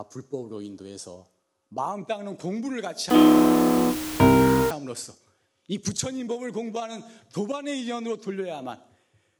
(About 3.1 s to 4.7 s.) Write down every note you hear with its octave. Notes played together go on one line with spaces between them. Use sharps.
F3 B3 D#4
C2 A#4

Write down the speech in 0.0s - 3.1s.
불법으로 인도해서 마음 닦는 공부를 같이